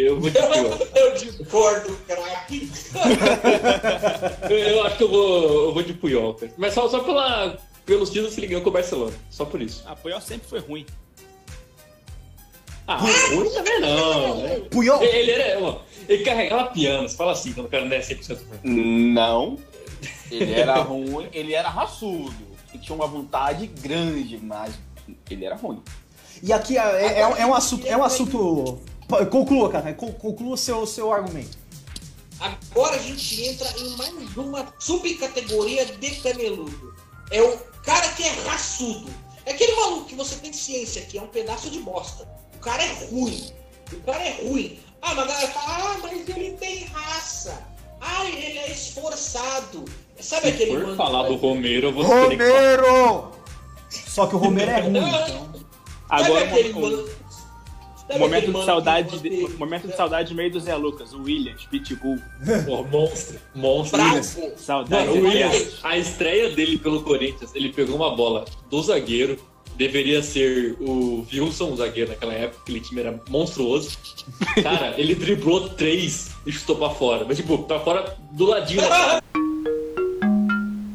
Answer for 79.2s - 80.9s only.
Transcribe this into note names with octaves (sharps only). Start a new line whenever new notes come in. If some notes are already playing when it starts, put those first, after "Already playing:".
D#4
A#4
F#4
G#3
F6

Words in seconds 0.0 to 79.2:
Eu vou de Puyol. Eu discordo, craque. Eu, eu acho que eu vou. Eu vou de Puyol, cara. Mas só, só pela, pelos títulos que ele ganhou com o Barcelona. Só por isso. A Puyol sempre foi ruim. Ah, ruim também não. né? Puyol? Ele era. ó, Ele carregava piano. Você fala assim quando o cara não é 100% ruim. Não. Ele era ruim, ele era raçudo. Ele tinha uma vontade grande, mas ele era ruim. E aqui é, é- é um assunto. É um assunto. Conclua, cara. con- Conclua seu, seu argumento. Agora a gente entra em mais uma subcategoria de caneludo. É o cara que é raçudo. É aquele maluco que você tem ciência que é um pedaço de bosta. O cara é ruim. O cara é ruim. Ah, mas a galera fala, ah, mas ele tem raça. Ah, ele é esforçado. Sabe Se aquele for mano falar do Romero, eu vou ter que. Romero! Só que o Romero é ruim, então. Agora, Sabe aquele mano- sabe momento de saudade, de, Momento de saudade meio do Zé Lucas, o Williams, Pitbull. Pô, monstro. Monstro. Bravo. Saudade. Mano, o Williams. Williams, a estreia dele pelo Corinthians, ele pegou uma bola do zagueiro, deveria ser o Wilson, o zagueiro naquela época, aquele time era monstruoso. Cara, ele driblou três e chutou pra fora. Mas, tipo, pra fora do ladinho da cara.